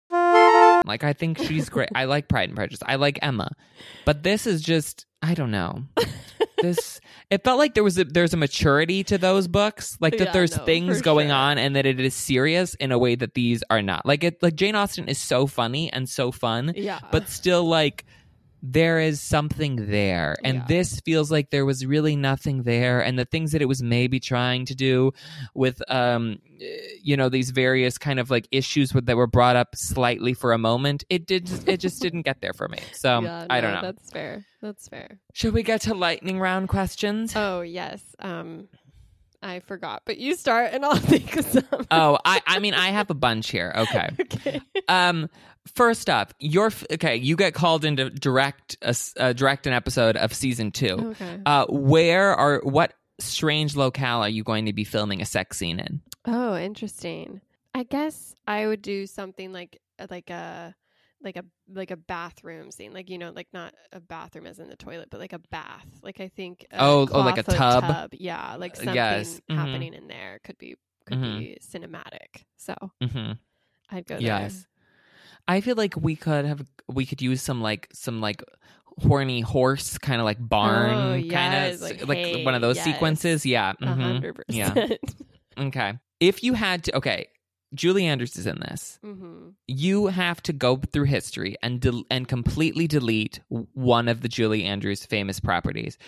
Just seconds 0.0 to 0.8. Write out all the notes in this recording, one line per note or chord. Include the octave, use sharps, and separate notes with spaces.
F4
A4 C6
A#5
F4
A5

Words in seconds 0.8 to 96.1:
Like, I think she's great. I like Pride and Prejudice. I like Emma. But this is just, I don't know. this, it felt like there was a, there's a maturity to those books. Like, that Yeah, there's no, things going sure. on and that it is serious in a way that these are not. Like, it, like, Jane Austen is so funny and so fun. Yeah, but still like there is something there. And Yeah. this feels like there was really nothing there. And the things that it was maybe trying to do with, um, you know, these various kind of like issues with, that were brought up slightly for a moment, it did, it just didn't get there for me. So yeah, I don't no, know. That's fair. That's fair. Should we get to lightning round questions? Oh yes. Um, I forgot, but you start and I'll think of some. oh, I, I mean, I have a bunch here. Okay. okay. Um, first up, you're okay. You get called in to direct a, uh, direct an episode of season two. Okay. Uh, where are what strange locale are you going to be filming a sex scene in? Oh, interesting. I guess I would do something like like a like a like a bathroom scene, like you know, like not a bathroom as in the toilet, but like a bath. Like I think a Oh, oh, like a clawfoot tub? Yeah, like Uh, something yes. Mhm. happening in there could be could Mhm. be cinematic. So Mm-hmm. I'd go Yes. I feel like we could have we could use some like some like horny horse kind of like barn Oh, kind of like, like, hey, one of those yes. sequences. Yeah. mhm. hundred Yeah. Okay. If you had to, okay, Julie Andrews is in this. Mhm. You have to go through history and del- and completely delete one of the Julie Andrews famous properties.